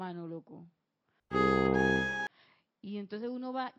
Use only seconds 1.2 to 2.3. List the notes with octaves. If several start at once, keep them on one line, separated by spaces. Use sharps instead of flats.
C2 G#4
G#5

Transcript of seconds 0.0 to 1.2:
mano, loco?